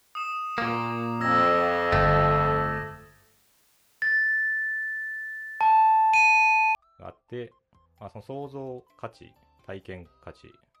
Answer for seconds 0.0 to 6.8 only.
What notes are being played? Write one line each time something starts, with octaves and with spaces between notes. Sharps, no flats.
D#6 E7
A#2 A#3 D6
F2 E6 G#6 A#6
G1 A3
A6
A5
D#7